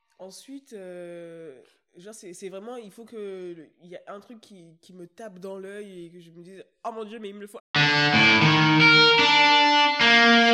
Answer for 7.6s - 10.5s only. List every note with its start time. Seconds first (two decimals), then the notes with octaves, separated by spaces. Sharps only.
7.76 D3
8.14 A2
8.42 D#3
8.81 A#4
9.19 D4
10.01 A#3